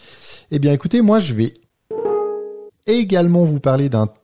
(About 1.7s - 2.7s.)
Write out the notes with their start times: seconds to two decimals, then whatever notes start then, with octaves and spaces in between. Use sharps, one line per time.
1.91 A4
1.98 A#4
2.05 G#4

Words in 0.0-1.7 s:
Eh bien, écoutez, moi, je vais